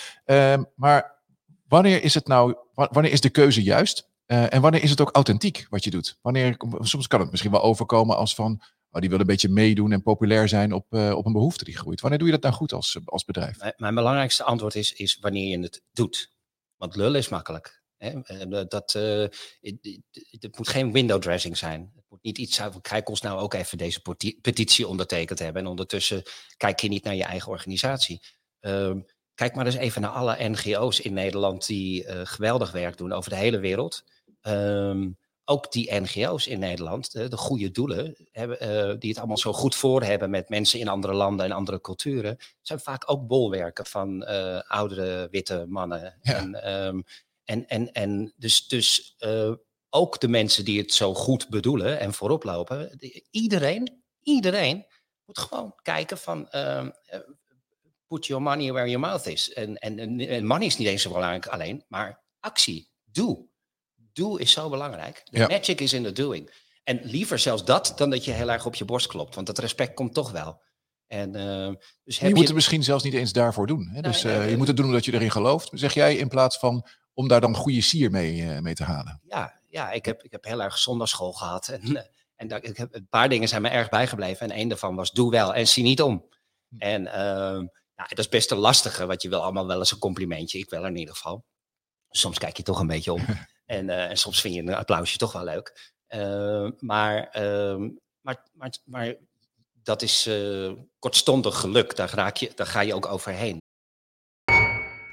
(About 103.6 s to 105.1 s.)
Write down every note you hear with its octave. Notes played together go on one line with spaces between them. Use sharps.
C#7